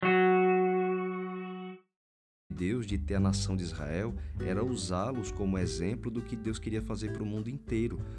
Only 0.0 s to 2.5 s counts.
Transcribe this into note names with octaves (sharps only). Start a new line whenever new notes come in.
F#3 F#4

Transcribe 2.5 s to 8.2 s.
Deus de ter a nação de Israel era usá-los como exemplo do que Deus queria fazer para o mundo inteiro: